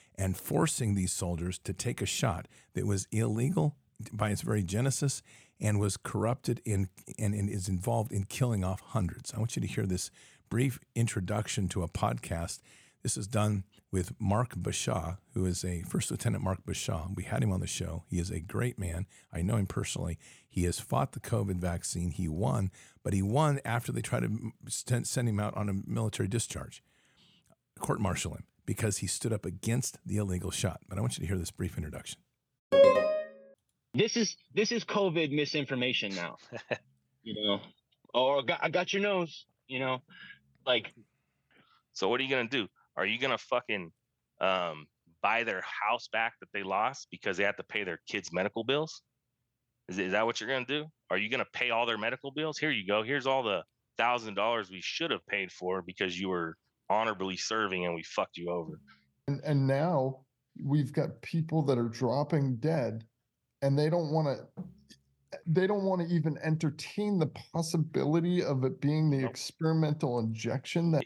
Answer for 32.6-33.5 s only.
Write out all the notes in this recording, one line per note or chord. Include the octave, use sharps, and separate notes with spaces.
C#5
C5
D#5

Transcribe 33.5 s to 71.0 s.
This is this is COVID misinformation now. you know, or oh, I got your nose. You know, like. So what are you gonna do? Are you gonna fucking um, buy their house back that they lost because they have to pay their kids' medical bills? Is, is that what you're gonna do? Are you gonna pay all their medical bills? Here you go. Here's all the thousand dollars we should have paid for because you were honorably serving and we fucked you over. And and now we've got people that are dropping dead and they don't want to they don't want to even entertain the possibility of it being the experimental injection that